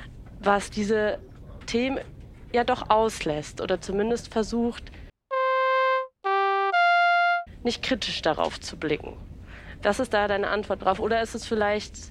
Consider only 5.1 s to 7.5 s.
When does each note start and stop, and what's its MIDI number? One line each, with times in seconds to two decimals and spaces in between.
5.32 6.02 72
6.25 6.70 67
6.72 7.39 77